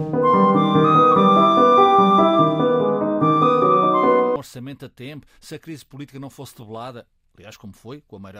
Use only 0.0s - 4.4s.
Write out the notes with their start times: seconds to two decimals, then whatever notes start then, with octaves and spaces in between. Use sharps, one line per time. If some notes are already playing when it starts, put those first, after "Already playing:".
Already playing: D#3
0.13 B3
0.23 C6
0.33 G3
0.54 D#3 D6
0.75 D#3
0.84 D#6
0.95 B3
1.12 C#6
1.16 G3 D6
1.36 E4
1.57 B3
1.77 G4
1.98 G3
2.18 E4
2.39 D#3
2.59 B3
2.80 G#3
3.01 D#4
3.21 D#3 D6
3.42 B3 D#6
3.62 F#3 D6
3.83 D#4
3.93 C6
4.03 B3